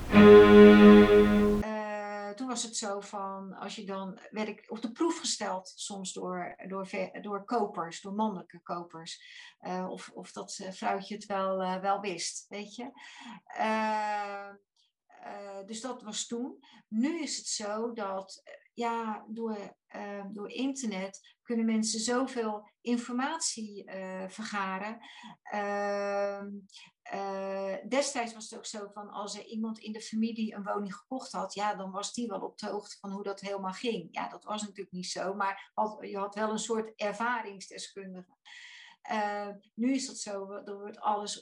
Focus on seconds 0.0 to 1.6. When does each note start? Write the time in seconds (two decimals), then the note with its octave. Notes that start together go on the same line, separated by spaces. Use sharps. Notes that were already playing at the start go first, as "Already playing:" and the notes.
0.12 G#2 G#3